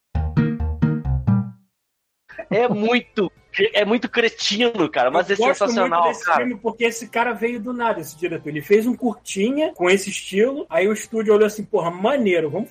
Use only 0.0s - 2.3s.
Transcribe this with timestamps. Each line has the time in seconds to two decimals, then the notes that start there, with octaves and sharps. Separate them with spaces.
0.15 D#2
0.37 D#3 A#3
0.60 D#2
0.82 D#3 A#3
1.05 C2
1.27 A#2 G3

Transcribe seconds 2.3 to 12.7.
É muito é muito cretino, cara, mas eu é gosto sensacional, muito desse cara. filme porque esse cara veio do nada, esse diretor. Ele fez um curtinha com esse estilo, aí o estúdio olhou assim, porra, maneiro, vamos